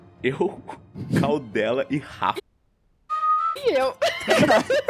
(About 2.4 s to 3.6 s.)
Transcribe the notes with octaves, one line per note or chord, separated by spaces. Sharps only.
D#6
E6